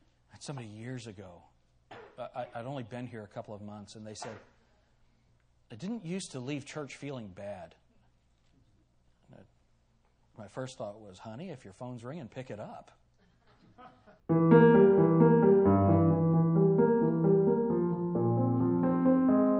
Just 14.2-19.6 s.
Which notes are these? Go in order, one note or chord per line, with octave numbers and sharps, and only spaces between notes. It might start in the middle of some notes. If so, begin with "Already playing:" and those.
E3
A#3
G3
E3
A#3
G3
G2
E3
E3
E3
G3
A#3
E3
G3
A#3
F3
F3
A#2
C4
F3
C4
C4
G#3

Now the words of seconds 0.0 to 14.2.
had somebody years ago, I, would only been here a couple of months, and they said, I didn't used to leave church feeling bad. My first thought was, honey, if your phone's ringing, pick it up.